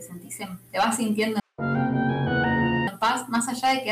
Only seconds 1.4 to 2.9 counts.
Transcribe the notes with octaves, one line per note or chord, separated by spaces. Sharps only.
F#1 F5
C3 G5
F#1 G5
F#1 G#5
E2 F#5
F#1 A#5
F3